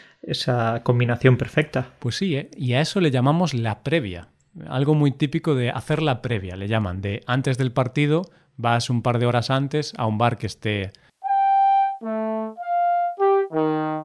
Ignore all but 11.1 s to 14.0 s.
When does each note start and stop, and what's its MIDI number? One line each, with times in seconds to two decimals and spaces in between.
11.24 11.93 79
12.03 12.48 57
12.59 13.10 77
13.19 13.41 67
13.52 14.00 51